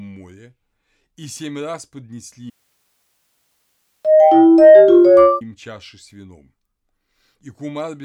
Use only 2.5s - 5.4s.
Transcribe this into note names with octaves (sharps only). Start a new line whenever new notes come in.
D#5
G5
E4
D#5
G4
F4
C#5
D6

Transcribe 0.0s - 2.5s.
моря и семь раз поднесли